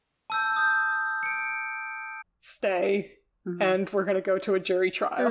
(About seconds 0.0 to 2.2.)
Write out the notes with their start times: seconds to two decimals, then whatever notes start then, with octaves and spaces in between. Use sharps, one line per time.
0.30 A5 E6 G6
0.56 D#6 G6
1.23 C#7 D7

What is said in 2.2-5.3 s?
stay, Mhm. and we're going to go to a jury trial.